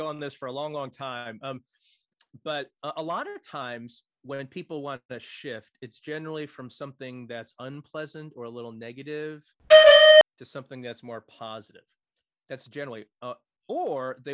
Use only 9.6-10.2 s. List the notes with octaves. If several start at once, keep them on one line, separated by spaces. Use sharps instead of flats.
D#5
D5
D#5